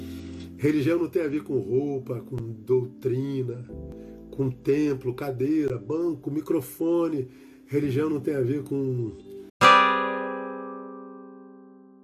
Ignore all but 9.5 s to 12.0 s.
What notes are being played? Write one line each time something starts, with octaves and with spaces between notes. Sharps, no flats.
G3 C4 G#4 B4 D5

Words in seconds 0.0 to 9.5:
Religião não tem a ver com roupa, com doutrina, com templo, cadeira, banco, microfone. Religião não tem a ver com